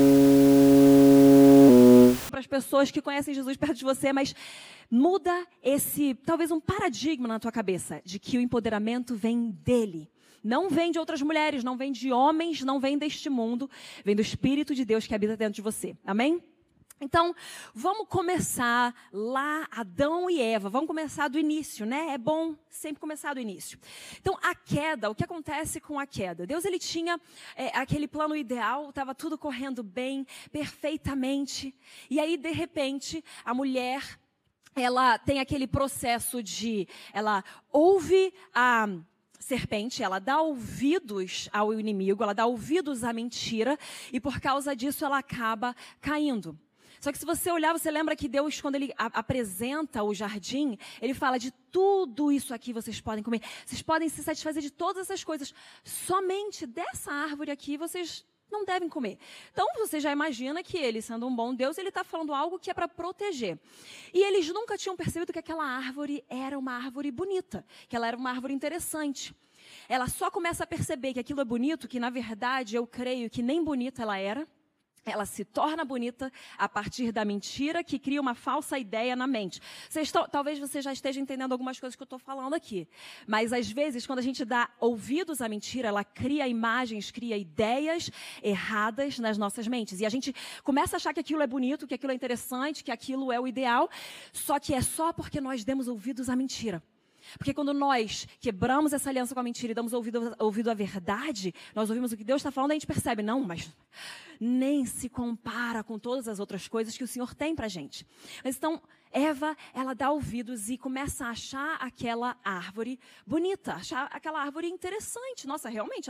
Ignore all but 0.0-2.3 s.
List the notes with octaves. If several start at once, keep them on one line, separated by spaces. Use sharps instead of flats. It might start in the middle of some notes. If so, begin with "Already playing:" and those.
Already playing: C#3
B2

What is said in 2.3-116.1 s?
para as pessoas que conhecem Jesus perto de você, mas muda esse, talvez um paradigma na tua cabeça de que o empoderamento vem dele. Não vem de outras mulheres, não vem de homens, não vem deste mundo, vem do Espírito de Deus que habita dentro de você. Amém? Então, vamos começar lá, Adão e Eva. Vamos começar do início, né? É bom sempre começar do início. Então, a queda, o que acontece com a queda? Deus, ele tinha é, aquele plano ideal, estava tudo correndo bem, perfeitamente. E aí, de repente, a mulher, ela tem aquele processo de, ela ouve a, serpente, ela dá ouvidos ao inimigo, ela dá ouvidos à mentira, e por causa disso ela acaba caindo. Só que se você olhar, você lembra que Deus, quando ele apresenta o jardim, ele fala de tudo isso aqui vocês podem comer. Vocês podem se satisfazer de todas essas coisas. Somente dessa árvore aqui vocês não devem comer. Então você já imagina que ele, sendo um bom Deus, ele está falando algo que é para proteger. E eles nunca tinham percebido que aquela árvore era uma árvore bonita, que ela era uma árvore interessante. Ela só começa a perceber que aquilo é bonito, que na verdade eu creio que nem bonita ela era ela se torna bonita a partir da mentira que cria uma falsa ideia na mente. Estão, talvez você já esteja entendendo algumas coisas que eu estou falando aqui. Mas às vezes, quando a gente dá ouvidos à mentira, ela cria imagens, cria ideias erradas nas nossas mentes. E a gente começa a achar que aquilo é bonito, que aquilo é interessante, que aquilo é o ideal. Só que é só porque nós demos ouvidos à mentira. Porque quando nós quebramos essa aliança com a mentira e damos ouvido, ouvido à verdade, nós ouvimos o que Deus está falando e a gente percebe, não, mas nem se compara com todas as outras coisas que o Senhor tem pra gente. Mas então, Eva, ela dá ouvidos e começa a achar aquela árvore bonita, achar aquela árvore interessante. Nossa, realmente,